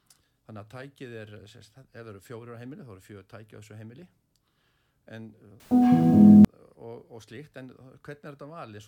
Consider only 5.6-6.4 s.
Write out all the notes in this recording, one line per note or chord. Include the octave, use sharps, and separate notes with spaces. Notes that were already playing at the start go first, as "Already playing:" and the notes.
B3
E3
G#2